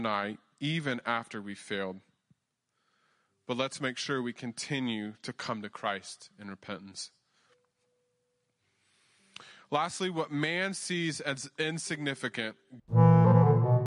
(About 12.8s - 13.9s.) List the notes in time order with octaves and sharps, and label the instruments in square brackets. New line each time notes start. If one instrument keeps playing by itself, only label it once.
[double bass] A#2 [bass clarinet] E3
[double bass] A#2 [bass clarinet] F3
[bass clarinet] E3
D3
B2